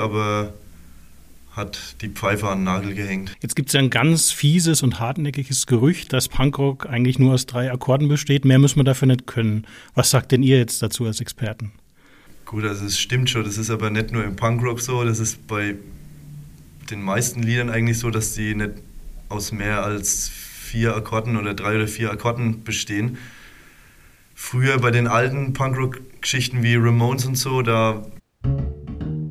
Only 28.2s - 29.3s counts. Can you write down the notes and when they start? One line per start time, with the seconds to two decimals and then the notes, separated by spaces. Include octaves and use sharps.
28.44 C#3
28.58 D2
28.87 D2
29.01 D#2